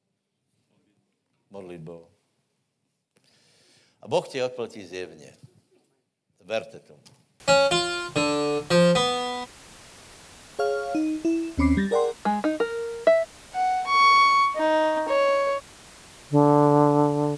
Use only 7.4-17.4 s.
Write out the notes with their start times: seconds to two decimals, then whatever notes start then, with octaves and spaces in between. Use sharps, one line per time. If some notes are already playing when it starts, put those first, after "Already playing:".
7.48 C#4
7.71 F4
8.16 D3
8.71 F3
8.95 B3
10.59 G#4 C#5 F5 F6
10.95 D#4
11.25 E4
11.58 D#2 C4 C#4 B5 D6 C7
11.77 G3 A6 A#6
11.91 G#4 A#4 D5 F#5 G5 C6
12.25 G#3
12.44 D#4
12.60 A#4
13.07 E5
13.54 F#5
13.87 C#6
14.56 D#4
15.09 C#5
16.31 D3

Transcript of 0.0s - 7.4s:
modlitbou. A Boh ti odplatí zjevně. Verte tomu.